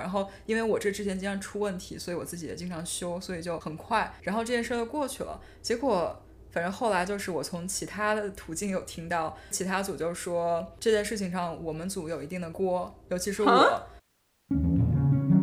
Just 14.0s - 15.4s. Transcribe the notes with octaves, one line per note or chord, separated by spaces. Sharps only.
D#2 C#4
E2
E1 A#2
C#3
C#4
D#3 F#3 G3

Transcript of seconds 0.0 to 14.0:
然后因为我这之前经常出问题，所以我自己也经常修，所以就很快，然后这件事就过去了。结果。反正后来就是我从其他的途径有听到，其他组就说这件事情上我们组有一定的锅，尤其是我，